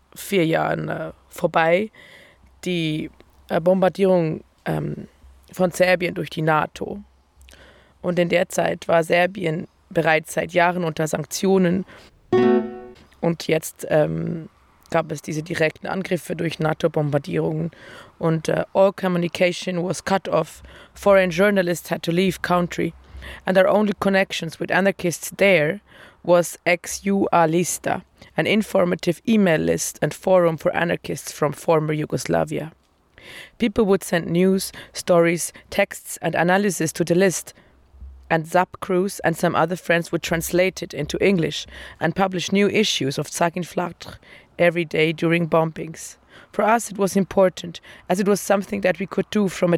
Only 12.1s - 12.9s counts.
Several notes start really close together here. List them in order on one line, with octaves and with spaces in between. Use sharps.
F#4 B3 A3